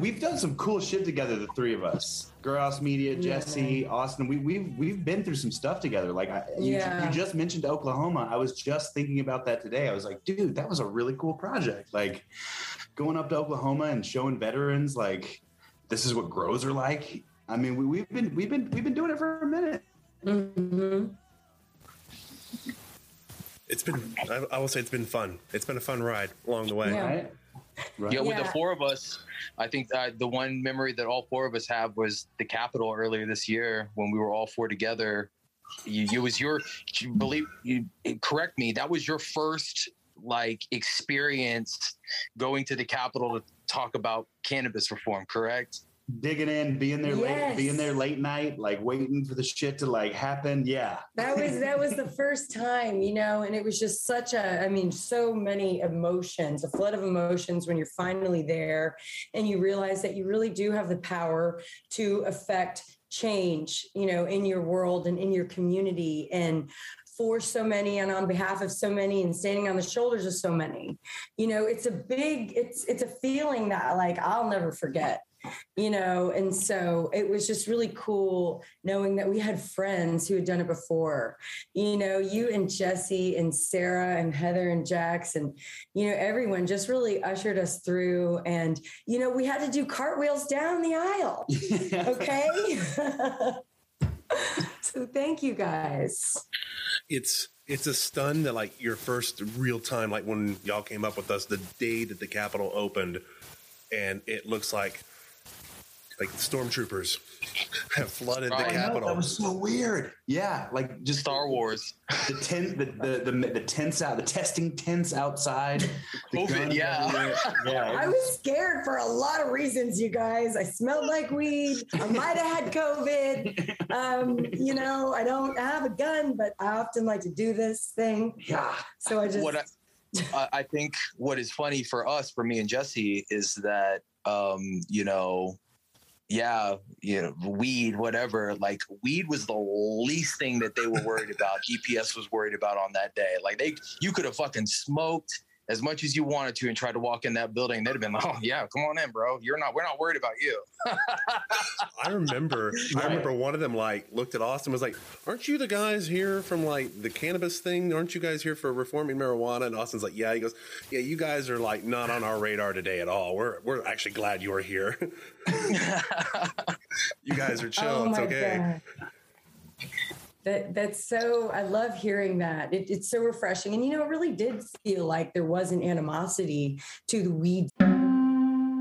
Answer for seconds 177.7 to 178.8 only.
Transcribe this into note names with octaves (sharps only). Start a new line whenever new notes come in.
F#3 C4